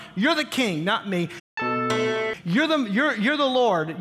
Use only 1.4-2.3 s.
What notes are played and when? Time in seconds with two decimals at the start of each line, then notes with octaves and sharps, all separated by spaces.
1.57 B2 A4 A5
1.90 A3